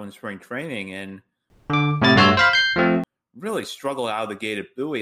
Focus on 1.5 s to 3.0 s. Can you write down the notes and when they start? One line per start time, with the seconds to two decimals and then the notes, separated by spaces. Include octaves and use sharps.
1.70 D3 D6
2.02 A2 C3 E4 A6
2.16 G2 A3 F#4 C#5 C6 E6
2.37 C5 F5 B5
2.53 G6 C7
2.76 F3 A3 C4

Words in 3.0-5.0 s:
really struggled out of the gate at Bowie.